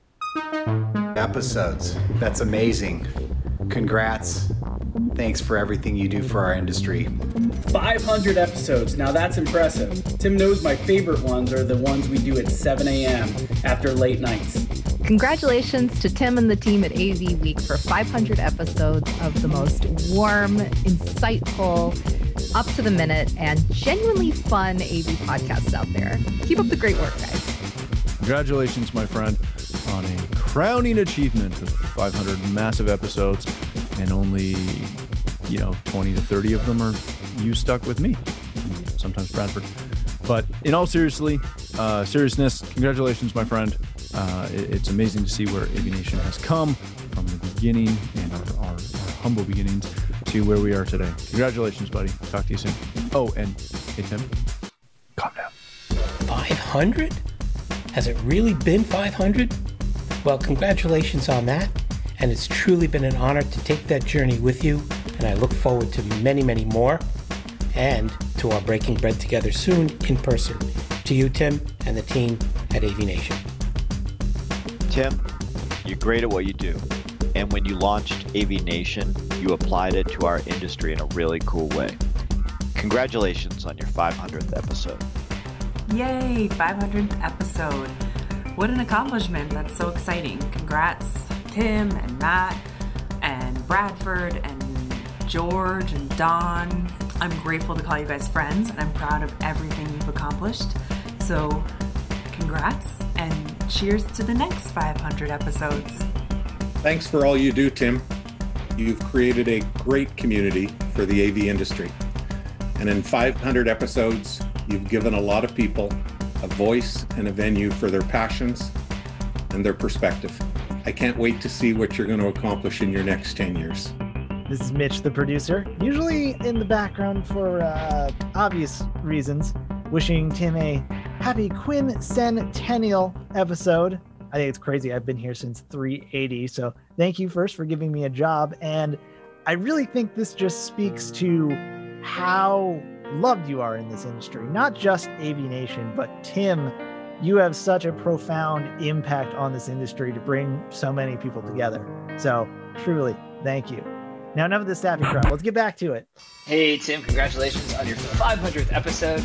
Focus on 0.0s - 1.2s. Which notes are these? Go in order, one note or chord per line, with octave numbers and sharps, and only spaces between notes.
D#6
D#4
D#4
A2
G#3